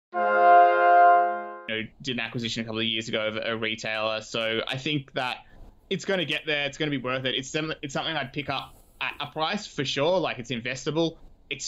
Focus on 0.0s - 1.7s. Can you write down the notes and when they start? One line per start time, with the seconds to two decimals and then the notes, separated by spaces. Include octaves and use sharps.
0.15 G#3 F4 C5 F5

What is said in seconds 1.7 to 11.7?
know did an acquisition a couple of years ago of a retailer. So I think that it's going to get there. It's going to be worth it. It's it's something I'd pick up at a price for sure. Like it's investable it's